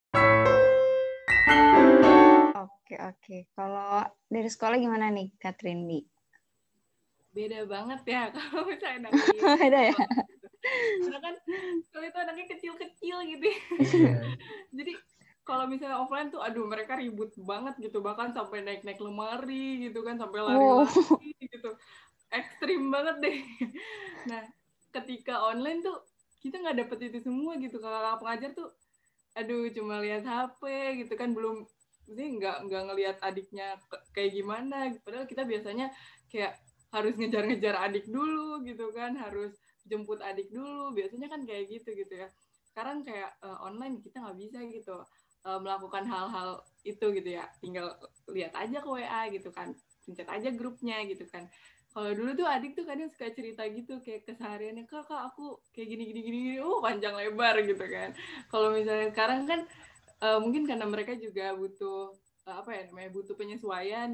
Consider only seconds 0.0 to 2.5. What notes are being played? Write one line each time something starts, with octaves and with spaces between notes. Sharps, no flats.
A2 C#5 E6 B6
C5
A#6 B6 E7
D4 A4 F#6 C7 G7
C4 C#4 D#4 E4 G4
D4 D#4 F#4 A4 C#5 G5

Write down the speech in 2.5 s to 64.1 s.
oke oke. Kalau dari sekolah gimana nih Katrin di beda banget ya kalau misalnya beda ya? Karena kan kalau itu anaknya kecil-kecil gitu Iya. jadi kalau misalnya offline tuh aduh mereka ribut banget gitu. Bahkan sampai naik-naik lemari gitu kan sampai lari-lari gitu. Ekstrim banget deh. Nah ketika online tuh kita nggak dapet itu semua gitu. Kalau pengajar tuh aduh cuma lihat HP gitu kan. Belum sih nggak nggak ngelihat adiknya kayak gimana padahal kita biasanya kayak harus ngejar-ngejar adik dulu gitu kan. Harus jemput adik dulu. Biasanya kan kayak gitu gitu ya. Sekarang kayak eh, online kita nggak bisa gitu eh, melakukan hal-hal itu gitu ya. Tinggal lihat aja ke WA gitu kan. Pencet aja grupnya gitu kan. Kalau dulu tuh adik tuh kadang suka cerita gitu kayak kesehariannya kak kak aku kayak gini gini gini oh panjang lebar gitu kan. Kalau misalnya sekarang kan eh, mungkin karena mereka juga butuh eh, apa ya namanya butuh penyesuaian